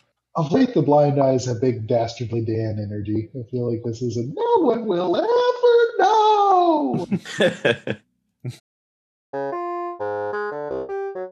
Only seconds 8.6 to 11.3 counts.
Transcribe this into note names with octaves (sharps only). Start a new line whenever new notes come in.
C#3
F4
G#2
G#3
D3
C2
G4
F#3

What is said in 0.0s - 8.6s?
Of late, the blind eyes have big dastardly Dan energy. I feel like this is a no one will ever know.